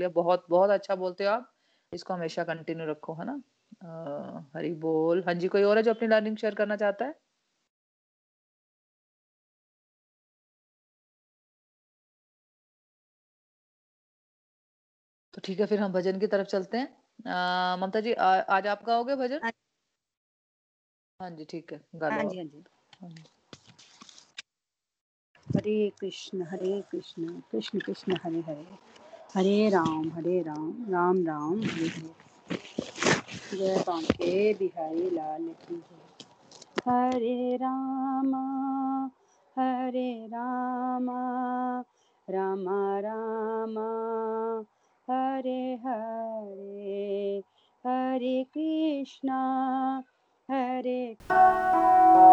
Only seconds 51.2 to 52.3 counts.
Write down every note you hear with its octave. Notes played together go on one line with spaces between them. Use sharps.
A3 F#4
E4
F#3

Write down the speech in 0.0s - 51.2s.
लिए। बहुत बहुत अच्छा बोलते हो आप, इसको हमेशा कंटिन्यू रखो, है ना? हरी बोल। हाँ जी, कोई और है जो अपनी लर्निंग शेयर करना चाहता है? तो ठीक है फिर हम भजन की तरफ़ चलते हैं। ममता जी आ, आज आप गाओगे भजन? हाँ, हाँ जी ठीक है गा हाँ जी हाँ जी। हाँ हरे कृष्ण हरे कृष्ण कृष्ण कृष्ण हरे हरे। हरे राम हरे राम राम राम हरे हरे। जय बांके बिहारी लाल की हरे रामा हरे रामा रामा रामा। हरे हरे हरे कृष्णा हरे